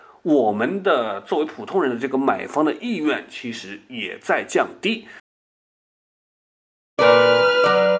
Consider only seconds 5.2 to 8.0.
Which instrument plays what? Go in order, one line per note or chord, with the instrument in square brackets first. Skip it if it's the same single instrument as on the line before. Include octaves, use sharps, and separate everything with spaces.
[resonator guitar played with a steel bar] A#2 A#4 D5 [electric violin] B4 F6
[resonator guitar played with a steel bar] F#3 D5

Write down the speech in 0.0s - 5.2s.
我们的作为普通人的这个买方的意愿，其实也在降低。